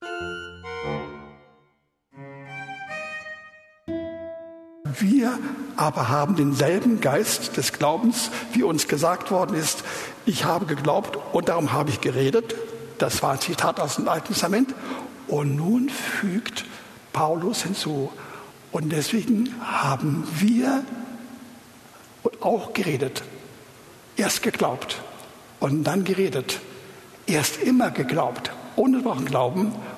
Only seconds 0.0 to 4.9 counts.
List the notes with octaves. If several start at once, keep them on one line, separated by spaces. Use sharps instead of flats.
F4 A4 F6 F#6
F2
A#4 F#5 C6
D2
C#3
G5
D#5
E4